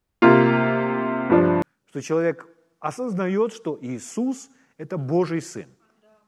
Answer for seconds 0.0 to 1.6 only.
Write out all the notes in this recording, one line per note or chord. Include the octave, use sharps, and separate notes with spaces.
C3 A#3 F4
G2 F3 D4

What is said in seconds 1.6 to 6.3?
Что человек осознает, что Иисус– это Божий Сын,